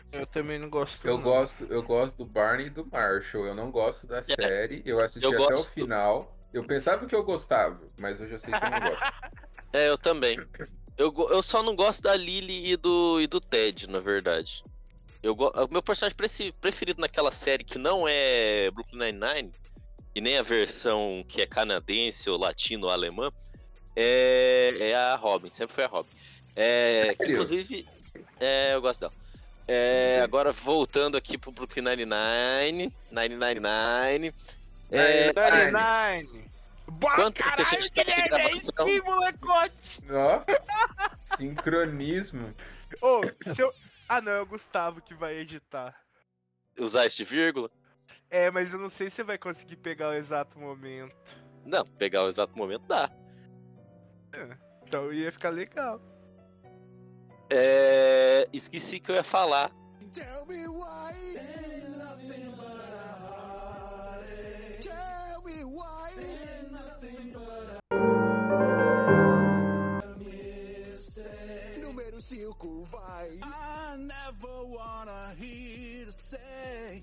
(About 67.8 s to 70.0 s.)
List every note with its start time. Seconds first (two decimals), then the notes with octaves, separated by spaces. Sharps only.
67.91 A2 G3 A#4
68.49 A2 G3 D5
68.60 C5
68.69 A#4
68.79 C5
69.07 G2 D#3 G3 C5